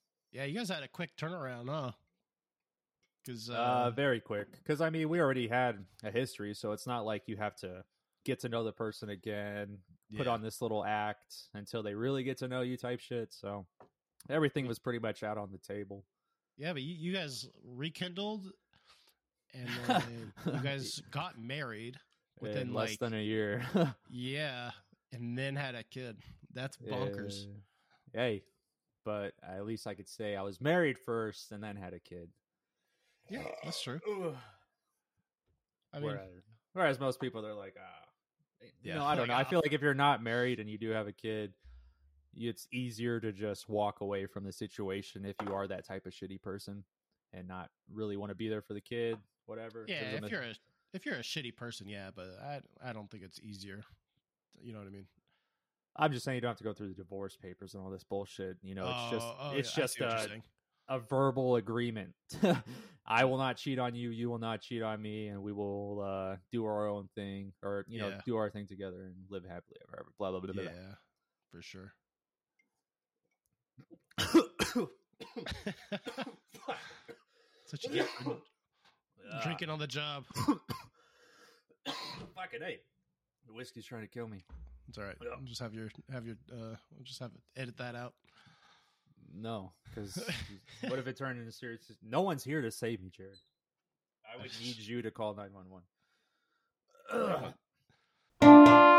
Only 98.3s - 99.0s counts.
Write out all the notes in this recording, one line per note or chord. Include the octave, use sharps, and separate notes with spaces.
D4 F4
D4